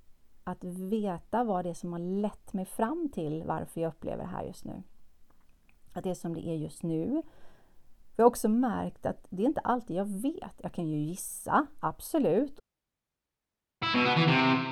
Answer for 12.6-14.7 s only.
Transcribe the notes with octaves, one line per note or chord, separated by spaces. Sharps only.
E4
B2
B3
E3
C3